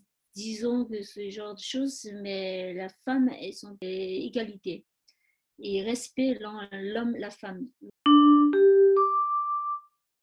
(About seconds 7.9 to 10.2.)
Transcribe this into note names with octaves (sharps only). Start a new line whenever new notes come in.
D4
G4
D6